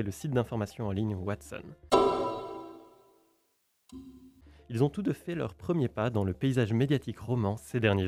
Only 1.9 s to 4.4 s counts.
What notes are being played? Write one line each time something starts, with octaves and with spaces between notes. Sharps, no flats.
E4 G4 A4 C#5 D#5